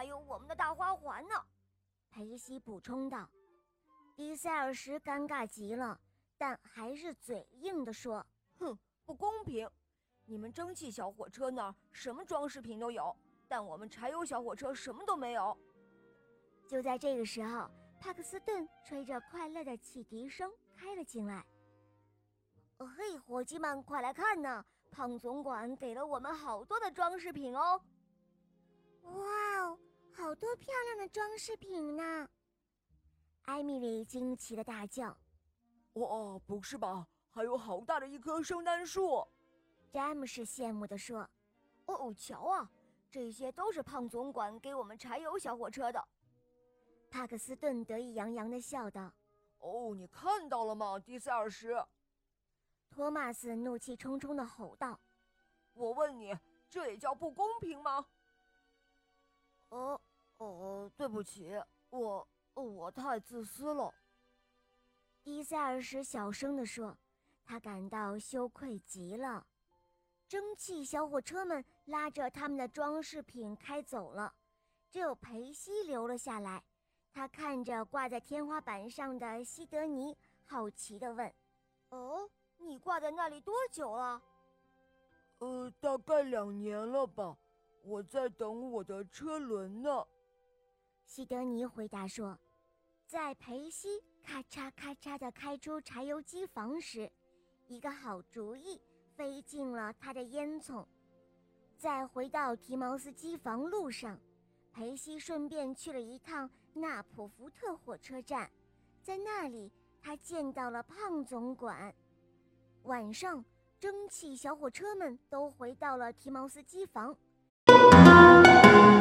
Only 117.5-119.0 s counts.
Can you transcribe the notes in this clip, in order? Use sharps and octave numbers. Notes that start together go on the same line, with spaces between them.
B4
F2
F4
F#5
G#3